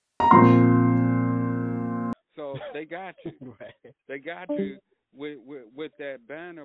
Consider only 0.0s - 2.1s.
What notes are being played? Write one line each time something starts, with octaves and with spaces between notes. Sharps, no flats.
A#5
A#2 F3 C4 C6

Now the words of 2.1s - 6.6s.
So they got you. right. They got you with, with with that banner.